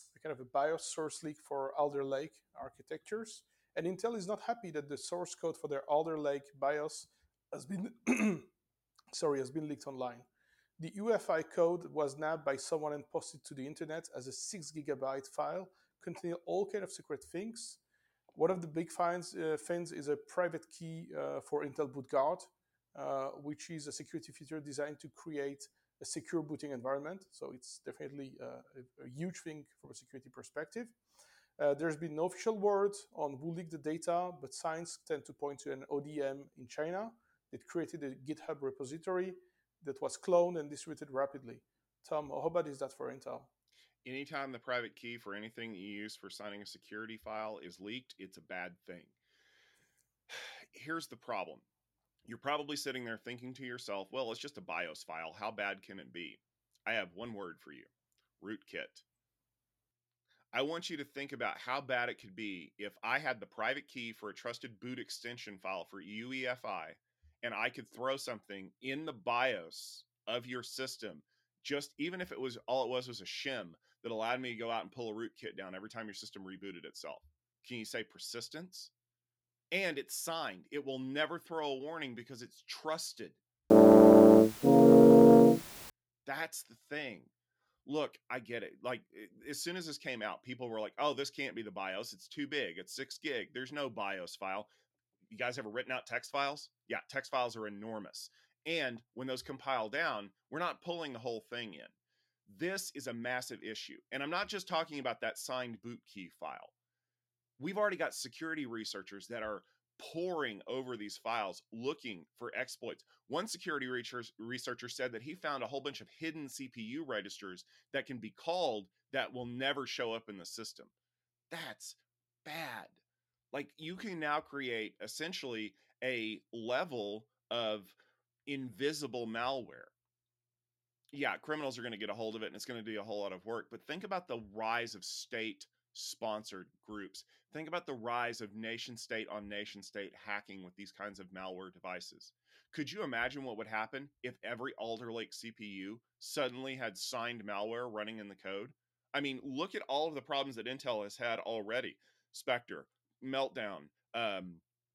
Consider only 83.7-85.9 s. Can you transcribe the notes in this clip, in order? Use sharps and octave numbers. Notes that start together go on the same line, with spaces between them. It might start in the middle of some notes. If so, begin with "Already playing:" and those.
Already playing: A2 G3 D4
C#3 E3 A#3